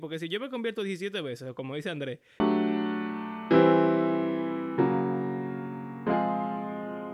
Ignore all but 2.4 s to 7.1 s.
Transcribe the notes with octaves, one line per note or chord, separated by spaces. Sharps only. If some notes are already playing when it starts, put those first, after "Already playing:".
Already playing: F#3 A3 D4 G4
E3 G3 C4 E4
C#3 F#3 A#3
F3 G#3 C4 F4 G#4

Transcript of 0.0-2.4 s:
Porque si yo me convierto 17 veces, como dice Andrés,